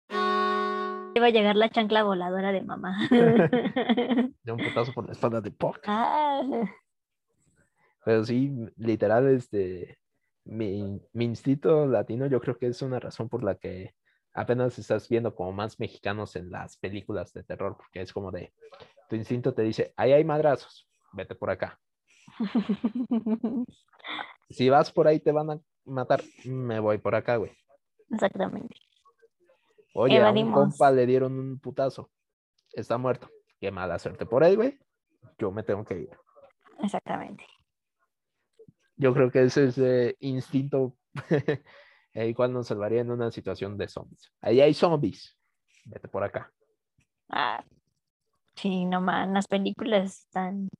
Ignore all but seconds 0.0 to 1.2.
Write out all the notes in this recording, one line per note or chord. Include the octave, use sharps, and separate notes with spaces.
G#3 F#4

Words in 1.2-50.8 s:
iba a llegar la chancla voladora de mamá. De un putazo por la espalda de Poc. Ah, Pero sí, literal, este, mi, mi instinto latino yo creo que es una razón por la que apenas estás viendo como más mexicanos en las películas de terror, porque es como de, tu instinto te dice, ahí hay madrazos, vete por acá. Si vas por ahí te van a matar, me voy por acá, güey. Exactamente. Oye, a un compa le dieron un putazo, está muerto. Qué mala suerte por él, güey. Yo me tengo que ir. Exactamente. Yo creo que ese es ese instinto el cual nos salvaría en una situación de zombies. Ahí hay zombies. Vete por acá. Ah, sí, no man, las películas están,